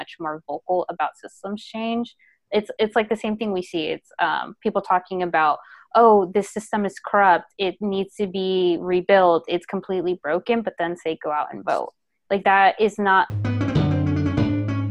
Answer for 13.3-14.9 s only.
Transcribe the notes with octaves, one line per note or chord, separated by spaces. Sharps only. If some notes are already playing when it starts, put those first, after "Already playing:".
Already playing: G#2
B3
C#4
C4
F#2 D3 B3
C4
C#4
D4
C#4
G#2 D4
C#4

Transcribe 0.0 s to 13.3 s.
much more vocal about systems change. It's it's like the same thing we see. It's um, people talking about oh this system is corrupt it needs to be rebuilt it's completely broken but then say go out and vote. Like that is not